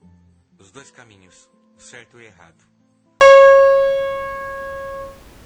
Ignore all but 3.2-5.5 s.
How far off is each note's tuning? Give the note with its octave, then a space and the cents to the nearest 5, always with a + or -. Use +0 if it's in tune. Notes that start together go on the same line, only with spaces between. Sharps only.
C#5 -25